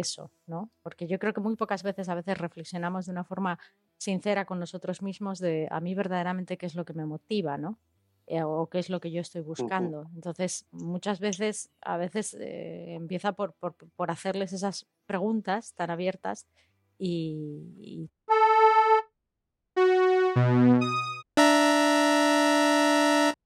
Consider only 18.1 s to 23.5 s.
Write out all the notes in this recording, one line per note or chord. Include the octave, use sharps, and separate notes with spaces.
A4
F#4
B2
D#6
D4 E5 A#5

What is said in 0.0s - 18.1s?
eso, ¿no? Porque yo creo que muy pocas veces, a veces reflexionamos de una forma sincera con nosotros mismos de a mí verdaderamente qué es lo que me motiva, ¿no? Eh, o qué es lo que yo estoy buscando. Entonces, muchas veces, a veces eh, empieza por, por, hacerles esas preguntas tan abiertas y, y